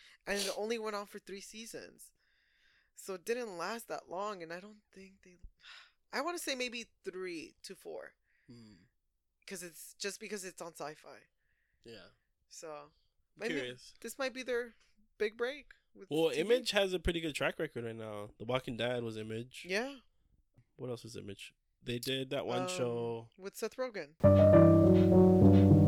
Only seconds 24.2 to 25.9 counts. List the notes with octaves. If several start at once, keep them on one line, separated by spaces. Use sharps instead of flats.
G2 D5
D#5
E3 D5
F#3
F#3
G2
D#3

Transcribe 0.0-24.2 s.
and it only went on for three seasons, so it didn't last that long. And I don't think they. I want to say maybe three to four Hmm, because it's just because it's on Syfy. yeah, So I'm curious. this might be their big break. With Well, TV. Image has a pretty good track record right now. The Walking Dead was Image. Yeah. What else was Image? They did that one um, show, with Seth Rogen.